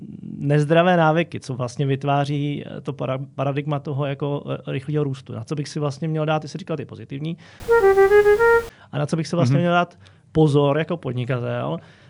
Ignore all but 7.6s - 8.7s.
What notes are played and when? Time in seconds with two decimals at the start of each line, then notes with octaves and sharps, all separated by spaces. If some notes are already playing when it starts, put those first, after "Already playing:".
7.68 A#4
7.82 G4
7.96 G4
8.09 G#4
8.24 G#4
8.38 A#4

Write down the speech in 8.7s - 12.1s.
a na co bych si vlastně mm-hmm. měl dát pozor jako podnikatel,